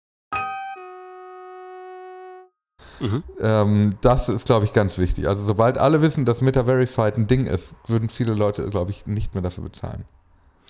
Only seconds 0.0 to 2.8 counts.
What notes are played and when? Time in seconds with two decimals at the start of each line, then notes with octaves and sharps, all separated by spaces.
0.33 G5 D#6 D#7
0.76 F#4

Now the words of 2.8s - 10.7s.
Mhm. Ähm, das ist, glaube ich, ganz wichtig. Also sobald alle wissen, dass Meta-Verified ein Ding ist, würden viele Leute, glaube ich, nicht mehr dafür bezahlen.